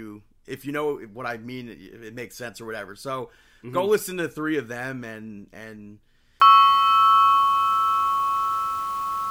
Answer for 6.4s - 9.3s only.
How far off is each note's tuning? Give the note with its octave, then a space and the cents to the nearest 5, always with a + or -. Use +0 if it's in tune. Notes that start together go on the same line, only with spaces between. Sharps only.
C#6 +0 E6 +0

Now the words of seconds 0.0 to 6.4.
you if you know what I mean it, it makes sense or whatever. So go mm-hmm. listen to three of them and and